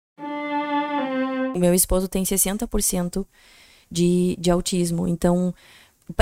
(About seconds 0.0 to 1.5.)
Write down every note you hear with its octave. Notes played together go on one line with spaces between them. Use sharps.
D4
C4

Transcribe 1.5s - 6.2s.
o meu esposo tem 60% de, de autismo. Então,